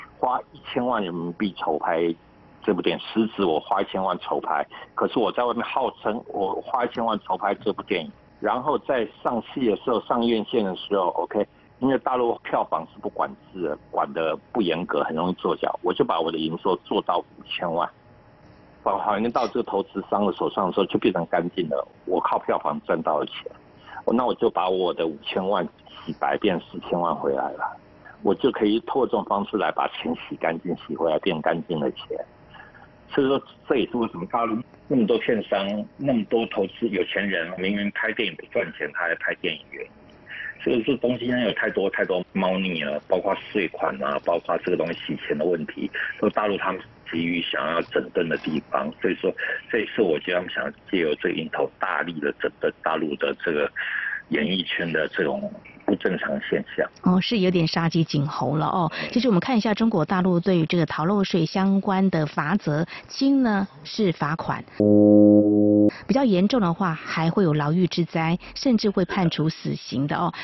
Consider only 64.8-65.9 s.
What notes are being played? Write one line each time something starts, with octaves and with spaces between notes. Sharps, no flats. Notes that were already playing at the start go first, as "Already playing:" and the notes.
Already playing: G#2
G#2